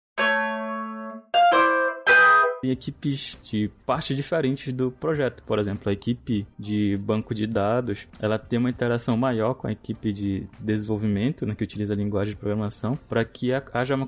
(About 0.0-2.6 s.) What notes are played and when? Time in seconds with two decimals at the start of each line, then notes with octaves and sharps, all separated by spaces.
0.18 A3 C#5
1.34 F5
1.51 E4 C5 D5
2.07 G#4 B4 E5 G5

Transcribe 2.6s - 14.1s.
em equipes de partes diferentes do projeto. Por exemplo, a equipe de banco de dados, ela tem uma interação maior com a equipe de desenvolvimento, né, que utiliza a linguagem de programação, para que ha- haja uma